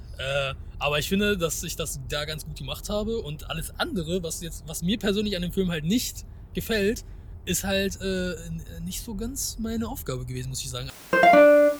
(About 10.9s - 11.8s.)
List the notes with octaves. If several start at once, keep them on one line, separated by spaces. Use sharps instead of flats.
C5
F5
D4